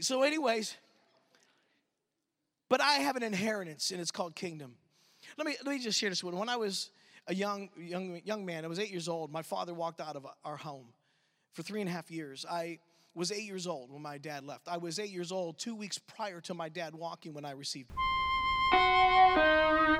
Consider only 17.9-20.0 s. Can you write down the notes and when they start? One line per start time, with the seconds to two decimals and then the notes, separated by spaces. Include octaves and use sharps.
17.97 C6
18.73 F#4
19.36 D#4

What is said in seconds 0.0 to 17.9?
So, anyways, but I have an inheritance and it's called kingdom. Let me, let me just share this one. When I was a young, young, young man, I was eight years old, my father walked out of our home for three and a half years. I was eight years old when my dad left. I was eight years old two weeks prior to my dad walking when I received